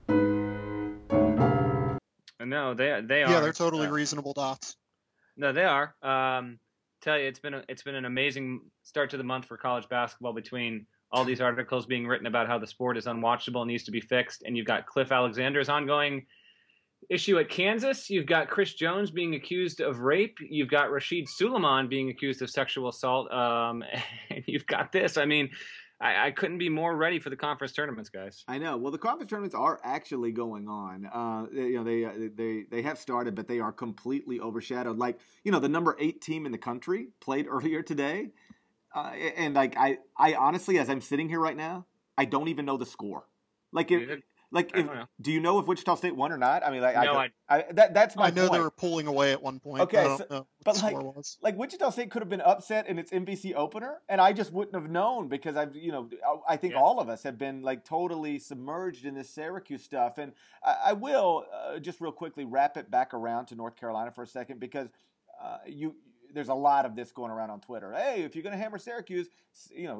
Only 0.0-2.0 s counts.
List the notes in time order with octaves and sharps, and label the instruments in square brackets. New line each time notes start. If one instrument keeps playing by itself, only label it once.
[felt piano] G#2 B4
D2 G#2 C#5
E1 G2 C#3 G4 F5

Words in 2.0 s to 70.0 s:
No, they they are. Yeah, they're totally Uh, reasonable dots. No, they are. Um, tell you, it's been a, it's been an amazing start to the month for college basketball. Between all these articles being written about how the sport is unwatchable and needs to be fixed, and you've got Cliff Alexander's ongoing issue at Kansas. You've got Chris Jones being accused of rape. You've got Rasheed Sulaimon being accused of sexual assault. Um, and you've got this. I mean, I, I couldn't be more ready for the conference tournaments, guys. I know. Well, the conference tournaments are actually going on. Uh, you know, they they they have started, but they are completely overshadowed. Like you know, the number eight team in the country played earlier today, uh, and like I I honestly, as I'm sitting here right now, I don't even know the score. Like if, Neither- like if, don't know. do you know if Wichita State won or not? I mean, like No, I, I, that that's my I know point. they were pulling away at one point. Okay, but I don't so- know but like- like Wichita State could have been upset in its MVC opener, and I just wouldn't have known because I've, you know, I I think Yeah. all of us have been like totally submerged in this Syracuse stuff. And I, I will uh, just real quickly wrap it back around to North Carolina for a second because uh, you. There's a lot of this going around on Twitter. Hey, if you're going to hammer Syracuse, you know,